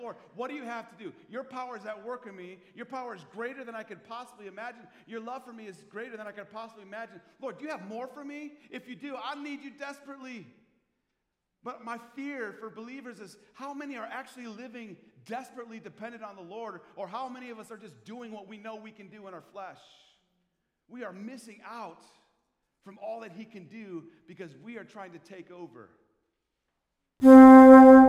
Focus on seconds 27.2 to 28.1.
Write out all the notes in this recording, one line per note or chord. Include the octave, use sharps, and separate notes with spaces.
C4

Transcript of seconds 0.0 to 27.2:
Lord, what do you have to do? Your power is at work in me. Your power is greater than I could possibly imagine. Your love for me is greater than I could possibly imagine. Lord, do you have more for me? If you do, I need you desperately. But my fear for believers is how many are actually living desperately dependent on the Lord, or how many of us are just doing what we know we can do in our flesh? We are missing out from all that he can do because we are trying to take over.